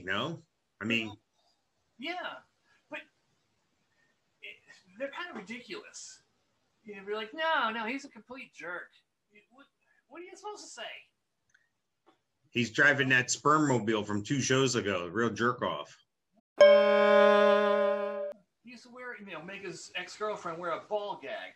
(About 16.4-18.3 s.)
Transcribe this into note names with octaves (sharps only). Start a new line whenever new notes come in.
G#3 D5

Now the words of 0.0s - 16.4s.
No, I mean, Yeah, but it, they're kind of ridiculous. You'd be like, no, no, he's a complete jerk. What, what are you supposed to say? he's driving that sperm mobile from two shows ago. Real jerk off.